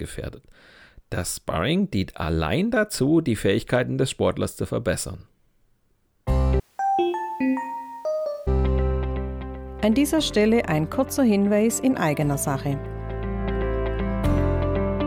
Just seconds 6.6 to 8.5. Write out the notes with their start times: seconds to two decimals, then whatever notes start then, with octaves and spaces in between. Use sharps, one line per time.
6.79 G5
6.99 F4
7.14 A5
7.40 C4
7.57 A#5
8.05 D#5
8.26 D5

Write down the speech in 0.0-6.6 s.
gefährdet. Das Sparring dient allein dazu, die Fähigkeiten des Sportlers zu verbessern.